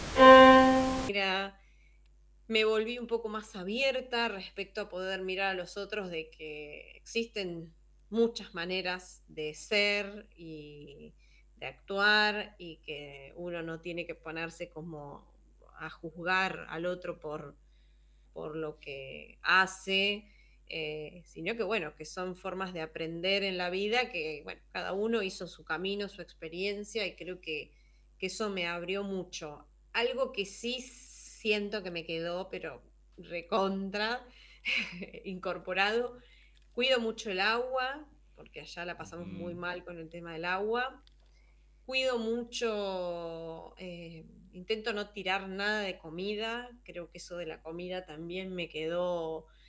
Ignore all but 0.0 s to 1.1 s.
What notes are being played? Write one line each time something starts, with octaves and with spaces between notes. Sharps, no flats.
C4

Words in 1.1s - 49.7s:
era. Me volví un poco más abierta respecto a poder mirar a los otros de que existen muchas maneras de ser y de actuar y que uno no tiene que ponerse como a juzgar al otro por, por lo que hace, eh, sino que bueno, que son formas de aprender en la vida, que bueno, cada uno hizo su camino, su experiencia y creo que, que eso me abrió mucho. Algo que sí siento que me quedó, pero recontra, incorporado, cuido mucho el agua, porque allá la pasamos muy mal con el tema del agua. Cuido mucho, eh, intento no tirar nada de comida, creo que eso de la comida también me quedó